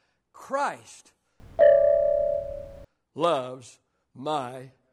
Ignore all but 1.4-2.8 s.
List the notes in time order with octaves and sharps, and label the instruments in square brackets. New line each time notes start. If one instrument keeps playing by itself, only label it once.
[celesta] C#5 D5 E5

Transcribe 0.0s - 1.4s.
Christ